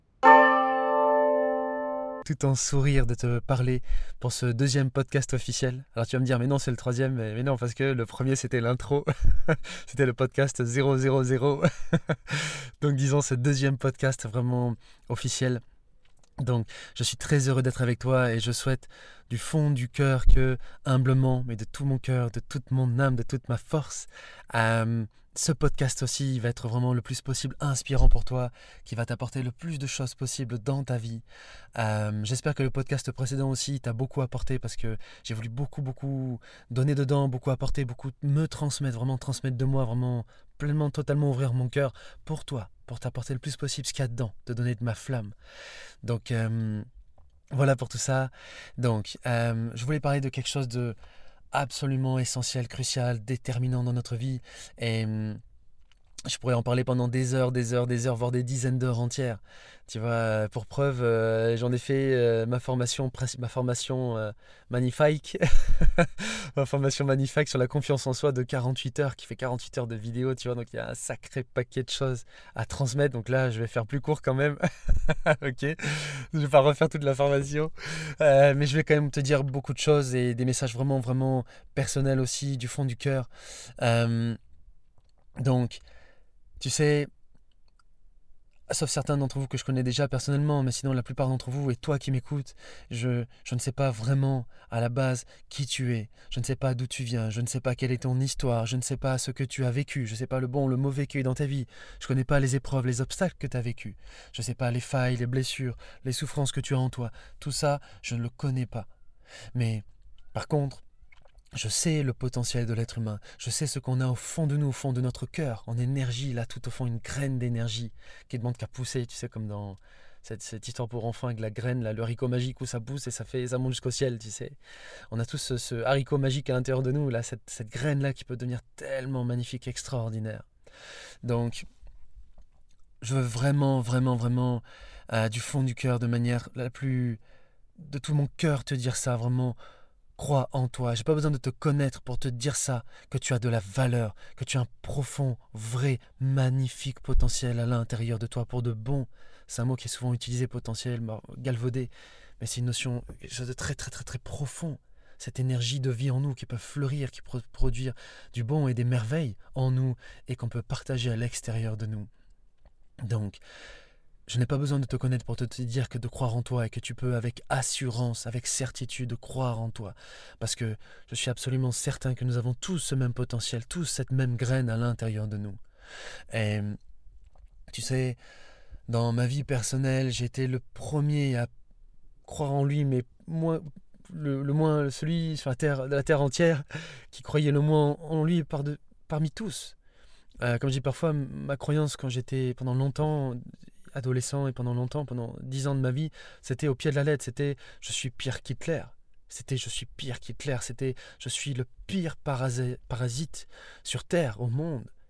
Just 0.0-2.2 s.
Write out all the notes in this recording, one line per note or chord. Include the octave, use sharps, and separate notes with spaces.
C4 A4 D5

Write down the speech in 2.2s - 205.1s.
tout en sourire de te parler pour ce deuxième podcast officiel. Alors tu vas me dire mais non c'est le troisième, mais, non parce que le premier c'était l'intro, c'était le podcast 000. Donc disons ce deuxième podcast vraiment officiel donc, je suis très heureux d'être avec toi et je souhaite du fond du cœur que, humblement, mais de tout mon cœur, de toute mon âme, de toute ma force, euh, ce podcast aussi va être vraiment le plus possible inspirant pour toi, qui va t'apporter le plus de choses possibles dans ta vie. Euh, j'espère que le podcast précédent aussi t'a beaucoup apporté parce que j'ai voulu beaucoup, beaucoup donner dedans, beaucoup apporter, beaucoup me transmettre, vraiment transmettre de moi, vraiment pleinement, totalement ouvrir mon cœur pour toi, pour t'apporter le plus possible ce qu'il y a dedans, te donner de ma flamme. Donc euh, voilà pour tout ça. Donc euh, je voulais parler de quelque chose de absolument essentiel, crucial, déterminant dans notre vie. Et je pourrais en parler pendant des heures, des heures, des heures, voire des dizaines d'heures entières. Tu vois, pour preuve, euh, j'en ai fait euh, ma formation, ma formation euh, magnifique, ma formation magnifique sur la confiance en soi de 48 heures, qui fait 48 heures de vidéo, tu vois, donc il y a un sacré paquet de choses à transmettre. Donc là, je vais faire plus court quand même, ok Je vais pas refaire toute la formation, mais je vais quand même te dire beaucoup de choses et des messages vraiment, vraiment personnels aussi, du fond du cœur. donc, tu sais, sauf certains d'entre vous que je connais déjà personnellement, mais sinon la plupart d'entre vous et toi qui m'écoutes, je, je ne sais pas vraiment à la base qui tu es, je ne sais pas d'où tu viens, je ne sais pas quelle est ton histoire, je ne sais pas ce que tu as vécu, je ne sais pas le bon ou le mauvais est dans ta vie, je ne connais pas les épreuves, les obstacles que tu as vécu, je ne sais pas les failles, les blessures, les souffrances que tu as en toi, tout ça, je ne le connais pas. Mais par contre, je sais le potentiel de l'être humain. Je sais ce qu'on a au fond de nous, au fond de notre cœur, en énergie, là, tout au fond, une graine d'énergie qui demande qu'à pousser, tu sais, comme dans cette, histoire pour enfants avec la graine, là, le haricot magique où ça pousse et ça fait, ça monte jusqu'au ciel, tu sais. On a tous ce, haricot magique à l'intérieur de nous, là, cette, graine-là qui peut devenir tellement magnifique, extraordinaire. Donc, je veux vraiment, vraiment, vraiment, euh, du fond du cœur, de manière la plus, de tout mon cœur, te dire ça, vraiment Crois en toi, j'ai pas besoin de te connaître pour te dire ça, que tu as de la valeur, que tu as un profond, vrai, magnifique potentiel à l'intérieur de toi pour de bon. C'est un mot qui est souvent utilisé, potentiel, galvaudé, mais c'est une notion de très très très très profond. Cette énergie de vie en nous qui peut fleurir, qui peut produire du bon et des merveilles en nous et qu'on peut partager à l'extérieur de nous. Donc, je n'ai pas besoin de te connaître pour te dire que de croire en toi et que tu peux avec assurance, avec certitude croire en toi. Parce que je suis absolument certain que nous avons tous ce même potentiel, tous cette même graine à l'intérieur de nous. Et tu sais, dans ma vie personnelle, j'étais le premier à croire en lui, mais le, moins celui sur la terre, entière qui croyait le moins en lui par de, parmi tous. Euh, comme je dis parfois, ma croyance quand j'étais pendant longtemps adolescent et pendant longtemps, pendant dix ans de ma vie, c'était au pied de la lettre, c'était je suis pire qu'Hitler. C'était je suis pire qu'Hitler, c'était je suis le pire parasite sur Terre, au monde.